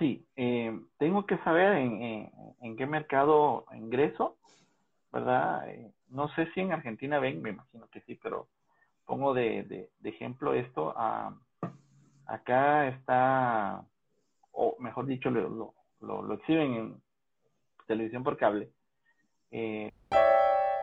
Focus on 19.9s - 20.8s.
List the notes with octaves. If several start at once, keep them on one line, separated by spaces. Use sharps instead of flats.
C#5 D5 E5 G5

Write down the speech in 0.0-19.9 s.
Sí, eh, tengo que saber en, en, qué mercado ingreso, ¿verdad? Eh, no sé si en Argentina ven, me imagino que sí, pero pongo de, ejemplo esto. acá está, o mejor dicho, lo, exhiben en televisión por cable, eh,